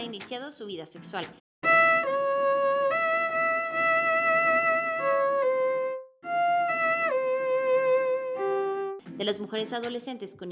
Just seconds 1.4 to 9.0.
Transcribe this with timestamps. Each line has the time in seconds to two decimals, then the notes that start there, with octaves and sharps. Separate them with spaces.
1.65 E5
2.07 C#5
2.91 E5
3.32 E5
3.74 E5
5.01 C#5
5.43 C5
6.26 F5
6.69 E5
7.11 C5
8.37 G4